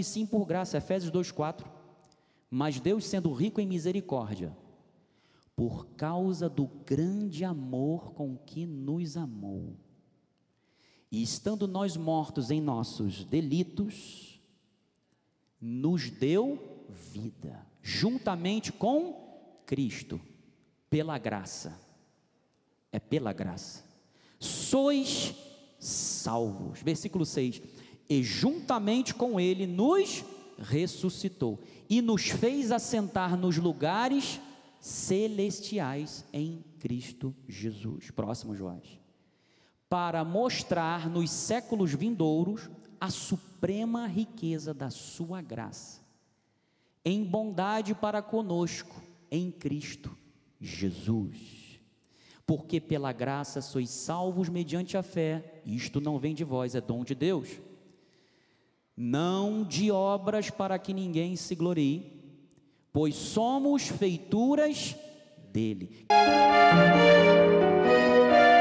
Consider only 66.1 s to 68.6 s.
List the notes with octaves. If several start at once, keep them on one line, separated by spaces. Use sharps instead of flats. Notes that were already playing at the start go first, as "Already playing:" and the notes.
Already playing: G#3 F5 G#5
D4
G#3 D5 F5
F3
D4 A#4 D5
G#3
G#3
F#4
B3 B4 D#5
B3
D#4 D5 F5